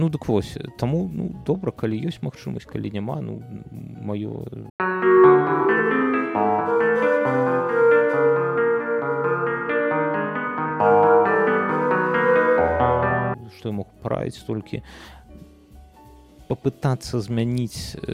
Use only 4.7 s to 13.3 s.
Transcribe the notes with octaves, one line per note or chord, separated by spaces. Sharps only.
F#3
A#3 F#4
D3
E3 G4
A3 B4
A#4
A4
C4 G#4
E4
G#2 A4
E3
A#4
A3
B4
D4
C3 B4
F3
A#3 A#4
D4
B4
C#3 A#4
F3
A#3
D4
C#3
F3
A#3
D4
D#3
G#3
B3
D#3
G#2 A#4
E3
G3 A4
B3
D#3 B4
F#3
A#3
D#4
E2
B2
G3